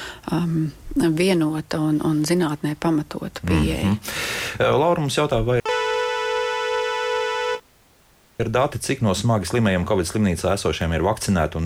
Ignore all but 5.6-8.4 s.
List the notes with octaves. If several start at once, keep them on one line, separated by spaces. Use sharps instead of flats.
A4 B4